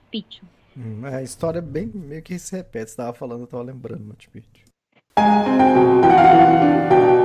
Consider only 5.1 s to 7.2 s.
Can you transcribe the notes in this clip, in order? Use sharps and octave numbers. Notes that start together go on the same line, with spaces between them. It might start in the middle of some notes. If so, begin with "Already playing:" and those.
G#3 G#5
C4
G5
B2
E3 G5
F#5
F5
F#5
E3
D4
B2 G5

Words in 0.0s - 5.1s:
Picchu. Hum, a história é bem meio que se repete. Você estava falando, eu estava lembrando Machu Picchu.